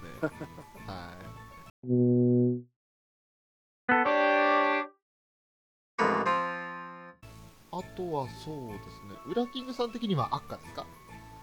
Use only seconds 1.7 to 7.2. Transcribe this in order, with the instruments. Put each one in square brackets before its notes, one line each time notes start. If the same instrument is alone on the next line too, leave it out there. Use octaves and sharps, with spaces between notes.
[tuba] B2
[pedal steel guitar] B3 A4
[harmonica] D4 C#5 D5 [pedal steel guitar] G4
[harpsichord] A1 F2 G#2 A#3 B4 C#6
F3 C4 F4